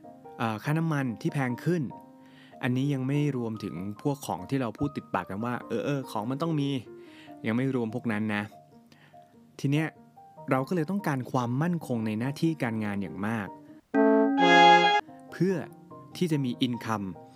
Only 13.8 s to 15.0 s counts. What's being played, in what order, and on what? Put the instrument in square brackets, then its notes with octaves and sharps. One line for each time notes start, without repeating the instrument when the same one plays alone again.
[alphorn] A3 [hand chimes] C#4
[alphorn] F3 [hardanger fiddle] G#4 F5 [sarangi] G#5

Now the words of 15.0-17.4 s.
เพื่อที่จะมีอินคัม